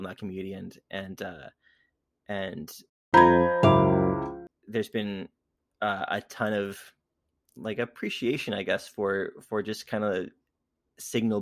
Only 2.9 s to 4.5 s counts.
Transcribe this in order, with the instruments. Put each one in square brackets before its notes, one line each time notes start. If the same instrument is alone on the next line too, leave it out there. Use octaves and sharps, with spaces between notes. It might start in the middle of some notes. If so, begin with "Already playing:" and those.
[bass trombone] F2 [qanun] F3 D#5 [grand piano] A#5 B5 [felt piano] G6 G#6
[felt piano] C#2 E4 D6 [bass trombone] F#2 [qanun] F5